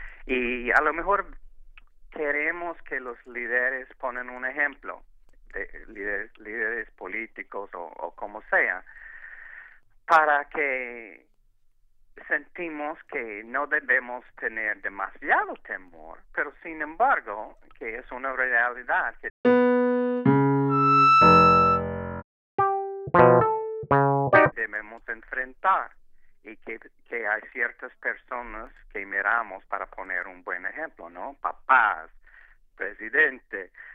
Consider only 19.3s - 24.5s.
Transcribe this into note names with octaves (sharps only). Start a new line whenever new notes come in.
B3
C#3
E6
F1
G4
B2 F3
A4
C#3
D#4 F#4 G4 D5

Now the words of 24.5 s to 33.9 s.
debemos enfrentar y que, que hay ciertas personas que miramos para poner un buen ejemplo, ¿no? Papás, presidente,